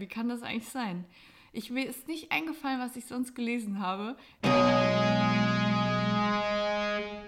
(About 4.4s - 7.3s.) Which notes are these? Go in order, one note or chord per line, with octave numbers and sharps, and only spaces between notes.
B1 B2 G#3 D#5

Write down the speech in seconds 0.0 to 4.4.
Wie kann das eigentlich sein? Ich, mir ist nicht eingefallen, was ich sonst gelesen habe.